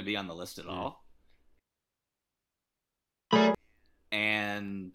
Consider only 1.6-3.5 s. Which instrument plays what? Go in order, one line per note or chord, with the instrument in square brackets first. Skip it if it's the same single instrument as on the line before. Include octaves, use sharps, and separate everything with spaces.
[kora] F#3 G#4 A#4 [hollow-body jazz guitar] A3 [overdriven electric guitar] D5 B5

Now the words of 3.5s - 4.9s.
And